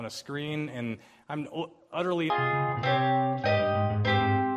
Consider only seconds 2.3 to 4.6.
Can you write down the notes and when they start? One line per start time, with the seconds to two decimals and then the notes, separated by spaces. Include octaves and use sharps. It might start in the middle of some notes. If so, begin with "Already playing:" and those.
Already playing: C4 F4 G#4 D#5
2.38 C3
2.53 C#3
2.68 C#3
2.77 A#2
2.83 C3 C4 G4 C#5
3.44 G#2 G4 A#4 D#5 G5
3.59 G2
3.75 G#2
3.90 G#2
4.05 G#2 C4 G4 C5
4.20 G#2